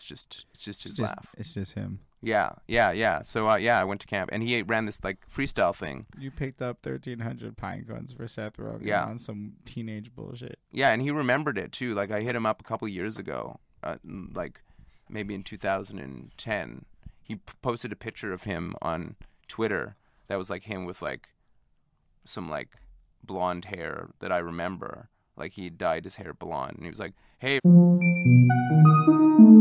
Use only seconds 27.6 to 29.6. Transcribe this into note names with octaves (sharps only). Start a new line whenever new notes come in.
F3
D7
B2
F#5
D#3
D#6
D#4
A3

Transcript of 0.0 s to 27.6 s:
just it's just his It's just, laugh. it's just him. Yeah, yeah, yeah. So uh, yeah, I went to camp and he ran this like freestyle thing. You picked up thirteen hundred pine cones for Seth Rogen Yeah. on some teenage bullshit. Yeah, and he remembered it too. Like I hit him up a couple years ago, uh, like maybe in 2010. He p- posted a picture of him on Twitter that was like him with like some like blonde hair that I remember. Like he dyed his hair blonde, and he was like, "Hey,